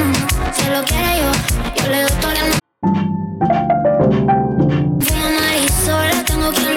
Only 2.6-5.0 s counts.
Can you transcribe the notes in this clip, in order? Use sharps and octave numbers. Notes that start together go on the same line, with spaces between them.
A1 G2 F3 A5
D2 D3 F3 G5
F5
G5
F5
D5
D2 C3 G3 C5
G5
F1 F2 D3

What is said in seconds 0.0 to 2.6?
no, no. Si lo quiere yo, yo le doy todo no